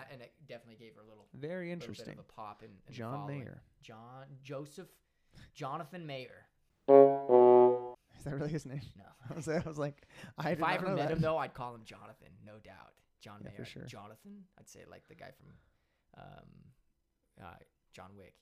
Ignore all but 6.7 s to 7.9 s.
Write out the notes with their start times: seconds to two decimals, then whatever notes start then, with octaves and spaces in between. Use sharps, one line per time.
6.89 C#3
7.29 B2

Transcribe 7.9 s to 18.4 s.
Is that really his name? No. I was, I was like, I if I ever know met that. him though, I'd call him Jonathan, no doubt. John Yeah, Mayer. for sure. Jonathan. I'd say like the guy from um, uh, John Wick.